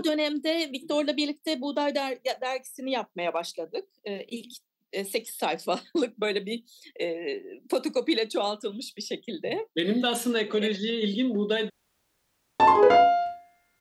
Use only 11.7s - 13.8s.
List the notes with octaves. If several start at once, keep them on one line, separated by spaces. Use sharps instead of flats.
A5
C6
G#4
B4
F5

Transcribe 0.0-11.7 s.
dönemde Viktor'la birlikte Buğday Der dergisini yapmaya başladık. E, ilk 8 sayfalık böyle bir e, fotokopiyle çoğaltılmış bir şekilde. Benim de aslında ekolojiye ilgim Buğday